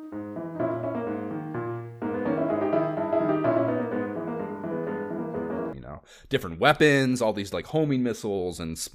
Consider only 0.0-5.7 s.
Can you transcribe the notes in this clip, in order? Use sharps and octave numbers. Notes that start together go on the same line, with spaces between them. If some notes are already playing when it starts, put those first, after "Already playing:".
Already playing: D#4
G#2
E3
D#4
A#2 C#4 E4
C#4 E4
A#3
G#2
D#3
A#2
G#2 A#3
G#3 B3
D#3 A#3 C#4
C#4 E4
G#2 E4 G#4
D#4 G4
D#3 E4 G#4
G2 E4 G#4
E4 G#4
D#3
D#4 G4
A#2 C#4 E4
C#4 E4
B3 D#4
A#3
G#2 G#3 B3
E3 G#3
A#3
G2 G#3
G#3
E3
G#3 B3
G2 G#3 B3
E3
A#3
E2 G#3 B3
A#3 C#4
E3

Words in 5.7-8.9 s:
You know, different weapons, all these like homing missiles and,